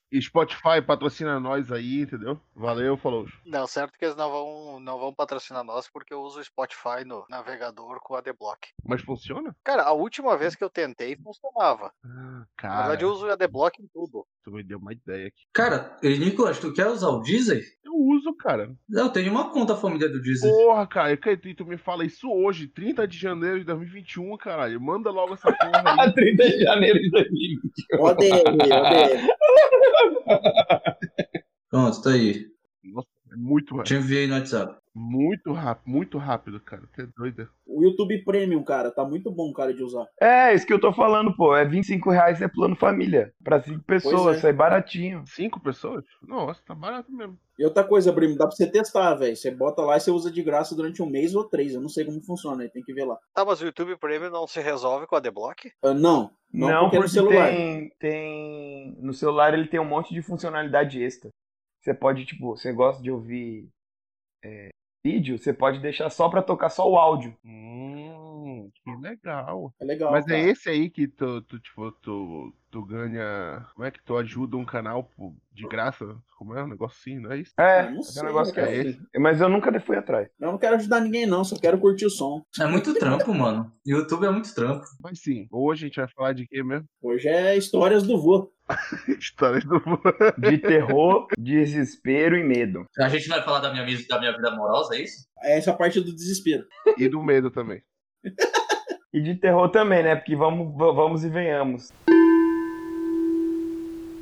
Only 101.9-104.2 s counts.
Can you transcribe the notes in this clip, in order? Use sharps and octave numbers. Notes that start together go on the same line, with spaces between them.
E4 F#4